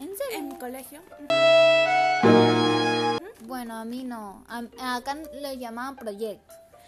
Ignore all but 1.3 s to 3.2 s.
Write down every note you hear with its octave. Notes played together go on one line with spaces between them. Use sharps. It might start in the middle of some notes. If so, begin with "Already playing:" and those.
Already playing: C#3 D#4 E5
F#5
A#2 F#3 A#3 D#4 G#5